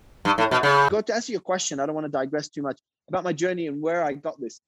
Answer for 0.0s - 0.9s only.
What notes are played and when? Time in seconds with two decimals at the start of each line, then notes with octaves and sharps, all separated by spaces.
0.25 G2
0.38 A2
0.51 B2
0.63 C#3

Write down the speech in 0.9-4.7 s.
to go to answer your question, I don't want to digress too much about my journey and where I got this.